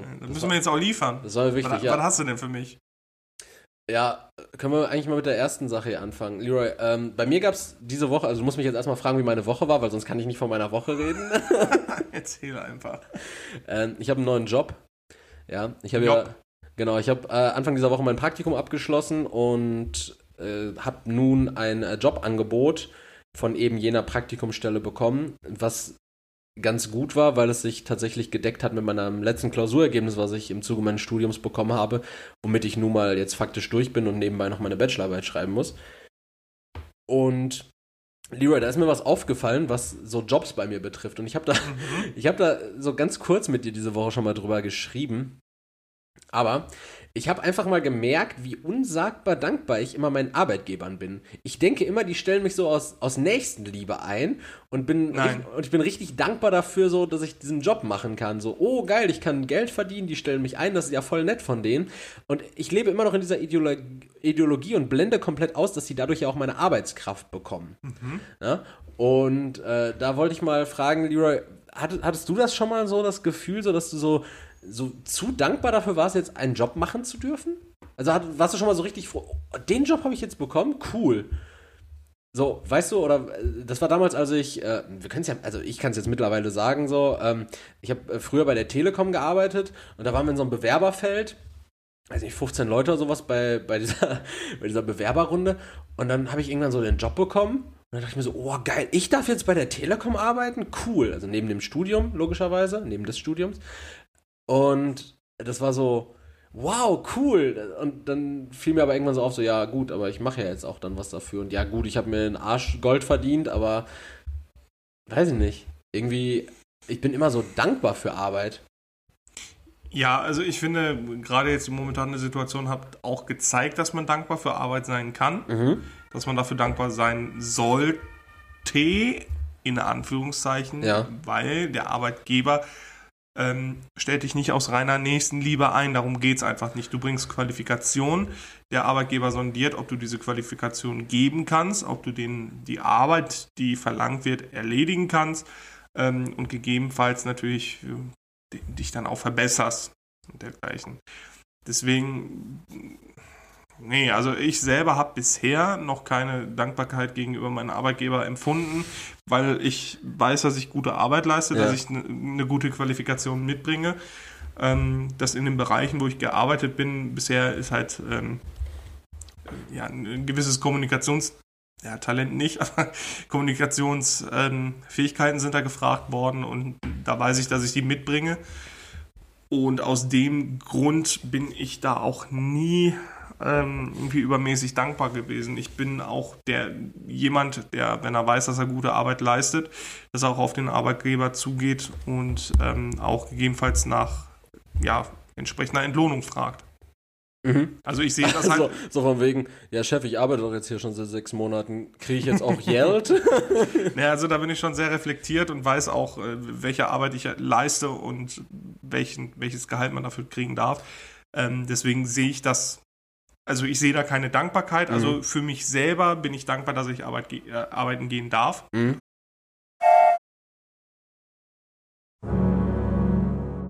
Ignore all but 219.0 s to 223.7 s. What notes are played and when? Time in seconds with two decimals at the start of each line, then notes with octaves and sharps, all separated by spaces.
219.82 D#5 F5 F#5 A5
222.24 G#1 C#2 A2 F#3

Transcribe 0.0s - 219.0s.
Das, das müssen wir jetzt auch liefern. Das war wichtig, was, ja. Was hast du denn für mich? Ja, können wir eigentlich mal mit der ersten Sache hier anfangen. Leroy, ähm, bei mir gab es diese Woche, also du musst mich jetzt erstmal fragen, wie meine Woche war, weil sonst kann ich nicht von meiner Woche reden. Erzähl einfach. Ähm, ich habe einen neuen Job. Ja, ich habe ja, genau, ich habe äh, Anfang dieser Woche mein Praktikum abgeschlossen und äh, habe nun ein äh, Jobangebot von eben jener Praktikumsstelle bekommen, was ganz gut war, weil es sich tatsächlich gedeckt hat mit meinem letzten Klausurergebnis, was ich im Zuge meines Studiums bekommen habe, womit ich nun mal jetzt faktisch durch bin und nebenbei noch meine Bachelorarbeit schreiben muss. Und Leroy, da ist mir was aufgefallen, was so Jobs bei mir betrifft. Und ich habe da, mhm. ich habe da so ganz kurz mit dir diese Woche schon mal drüber geschrieben. Aber ich habe einfach mal gemerkt, wie unsagbar dankbar ich immer meinen Arbeitgebern bin. Ich denke immer, die stellen mich so aus, aus Nächstenliebe ein und bin, richtig, und ich bin richtig dankbar dafür, so, dass ich diesen Job machen kann. So, oh geil, ich kann Geld verdienen, die stellen mich ein, das ist ja voll nett von denen. Und ich lebe immer noch in dieser Ideolo Ideologie und blende komplett aus, dass sie dadurch ja auch meine Arbeitskraft bekommen. Mhm. Ja? Und äh, da wollte ich mal fragen, Leroy, hattest, hattest du das schon mal so, das Gefühl, so dass du so so zu dankbar dafür warst, jetzt einen Job machen zu dürfen? Also hat, warst du schon mal so richtig froh, oh, den Job habe ich jetzt bekommen? Cool. So, weißt du, oder äh, das war damals, als ich, äh, wir können es ja, also ich kann es jetzt mittlerweile sagen, so, ähm, ich habe äh, früher bei der Telekom gearbeitet und da waren wir in so einem Bewerberfeld, weiß nicht, 15 Leute oder sowas bei, bei, dieser, bei dieser Bewerberrunde und dann habe ich irgendwann so den Job bekommen und dann dachte ich mir so, oh geil, ich darf jetzt bei der Telekom arbeiten? Cool. Also neben dem Studium, logischerweise, neben des Studiums. Und das war so, wow, cool. Und dann fiel mir aber irgendwann so auf, so, ja, gut, aber ich mache ja jetzt auch dann was dafür. Und ja, gut, ich habe mir einen Arsch Gold verdient, aber weiß ich nicht. Irgendwie, ich bin immer so dankbar für Arbeit. Ja, also ich finde, gerade jetzt die momentane Situation hat auch gezeigt, dass man dankbar für Arbeit sein kann. Mhm. Dass man dafür dankbar sein sollte, in Anführungszeichen, ja. weil der Arbeitgeber ähm, stell dich nicht aus reiner Nächstenliebe ein, darum geht es einfach nicht. Du bringst Qualifikation, der Arbeitgeber sondiert, ob du diese Qualifikation geben kannst, ob du den, die Arbeit, die verlangt wird, erledigen kannst ähm, und gegebenenfalls natürlich äh, dich dann auch verbesserst und dergleichen. Deswegen Nee, also ich selber habe bisher noch keine Dankbarkeit gegenüber meinem Arbeitgeber empfunden, weil ich weiß, dass ich gute Arbeit leiste, ja. dass ich eine ne gute Qualifikation mitbringe. Ähm, dass in den Bereichen, wo ich gearbeitet bin, bisher ist halt ähm, ja, ein gewisses Kommunikations- ja, Talent nicht, aber Kommunikationsfähigkeiten ähm, sind da gefragt worden und da weiß ich, dass ich die mitbringe. Und aus dem Grund bin ich da auch nie ähm, irgendwie übermäßig dankbar gewesen. Ich bin auch der jemand, der, wenn er weiß, dass er gute Arbeit leistet, dass er auch auf den Arbeitgeber zugeht und ähm, auch gegebenenfalls nach ja, entsprechender Entlohnung fragt. Mhm. Also ich sehe das halt. so, von wegen, ja Chef, ich arbeite doch jetzt hier schon seit sechs Monaten, kriege ich jetzt auch Geld? ja, also da bin ich schon sehr reflektiert und weiß auch, äh, welche Arbeit ich leiste und welchen, welches Gehalt man dafür kriegen darf. Ähm, deswegen sehe ich das, also ich sehe da keine Dankbarkeit. Also mhm. für mich selber bin ich dankbar, dass ich Arbeit, äh, arbeiten gehen darf, mhm.